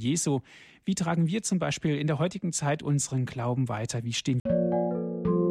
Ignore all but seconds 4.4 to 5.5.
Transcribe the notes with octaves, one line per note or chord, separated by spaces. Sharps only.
F3 A#3 C#5 D5
D5 F#5 G#5
A4 B4
F3 G3 A4 C6